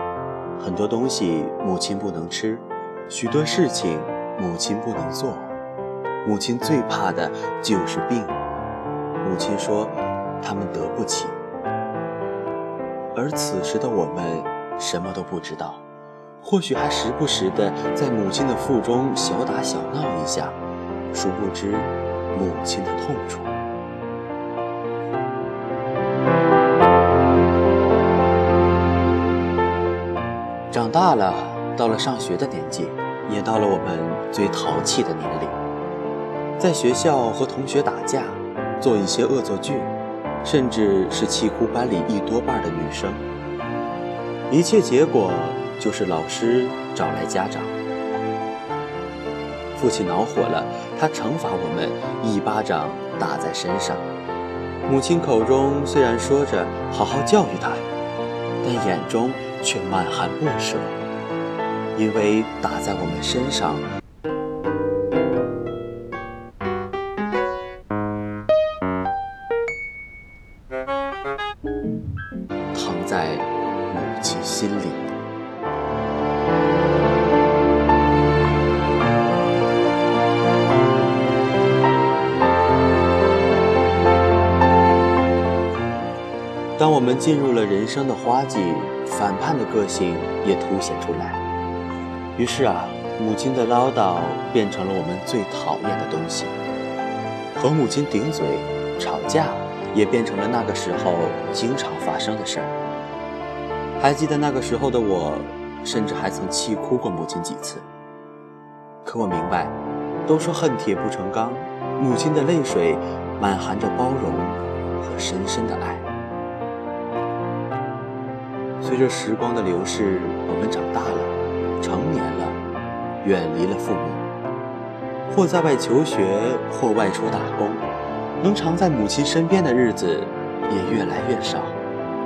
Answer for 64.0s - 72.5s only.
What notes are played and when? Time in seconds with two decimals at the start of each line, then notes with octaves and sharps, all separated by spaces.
64.24 D#3 C4
64.64 G2 D#3 D#4 B4
65.12 C3 D#3 E3 F5
65.33 A#2 D#5
65.66 E5
66.12 G4 C#5
66.61 G2 F#4
66.93 G4
67.17 G#3
67.32 F#4 B4 C#5
67.90 G#2
68.49 D#5
68.82 F#2
69.05 G5
69.51 A#4
69.68 C#7
70.70 C3
70.86 C#4
71.12 G4
71.24 C#3
71.38 G#4
71.63 A1 D4 D#4 G#4 F#5 G#6
71.83 B2 E3 F3 A3 D#4
72.03 F2 G#2 C#3
72.17 E6 G6 G#6
72.32 F#3 A3 C4